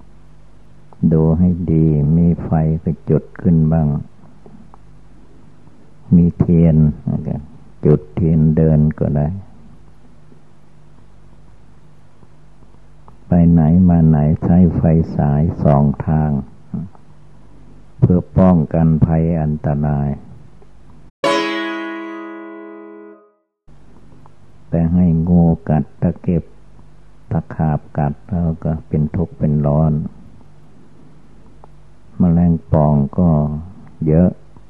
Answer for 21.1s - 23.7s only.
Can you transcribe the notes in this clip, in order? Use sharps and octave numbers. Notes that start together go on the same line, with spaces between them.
G#3 E4 C#5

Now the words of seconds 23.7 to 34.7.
แต่ให้งูกัดตะเก็บตะขาบกัดแล้วก็เป็นทุกข์เป็นร้อนมแมลงป่องก็เยอะ